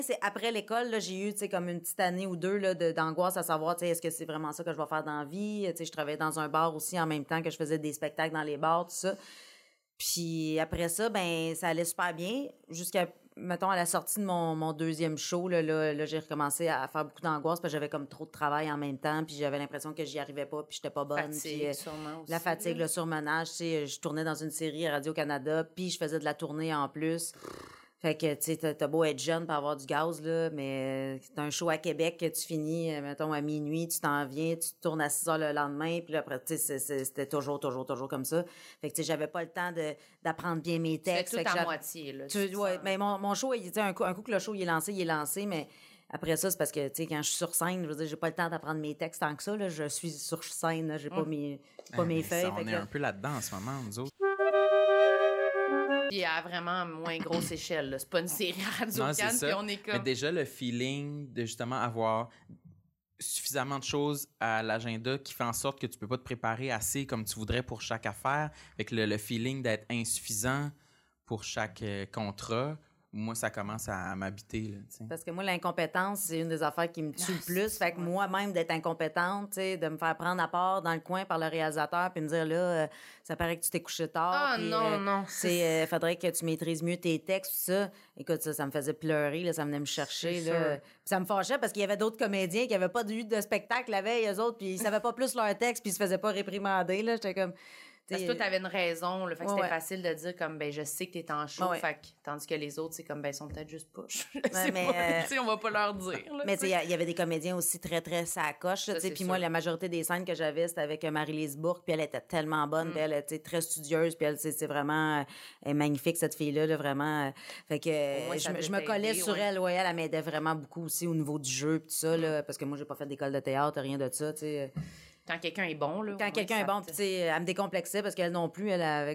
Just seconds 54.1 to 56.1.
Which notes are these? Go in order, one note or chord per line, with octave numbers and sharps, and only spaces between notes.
G4
G4 D#5
E5
G4 D#5
G4
G4
C#5
G4
C#5
G4
C#4
C#4 C#5